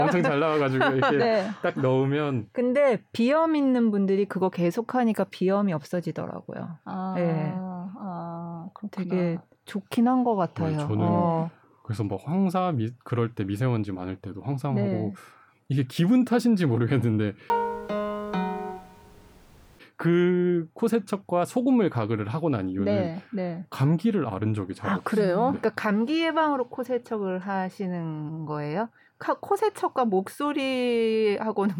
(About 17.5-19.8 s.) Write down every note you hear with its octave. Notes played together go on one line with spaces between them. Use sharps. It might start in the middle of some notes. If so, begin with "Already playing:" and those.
Already playing: G#3 A#4 A#5
G#3
F#3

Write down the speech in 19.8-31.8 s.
그 코세척과 소금물 가글을 하고 난 이후는 네, 네. 감기를 앓은 적이 잘 아, 없어요. 그래요? 네. 그러니까 감기 예방으로 코세척을 하시는 거예요? 코세척과 목소리하고는